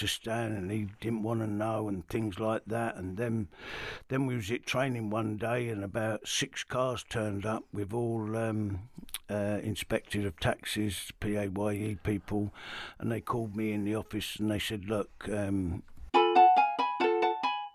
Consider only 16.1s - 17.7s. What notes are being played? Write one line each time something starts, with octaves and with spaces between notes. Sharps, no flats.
F4 A4 G#5 B5
F#5 A5
F5 G#5
G#5 B5
F4 A4 F#5 A5
F#5 A5
G#5 B5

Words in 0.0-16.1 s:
to Stan, and he didn't want to know, and things like that. And then, then we was at training one day, and about six cars turned up with all um, uh, inspected of taxes, PAYE people, and they called me in the office, and they said, look. Um,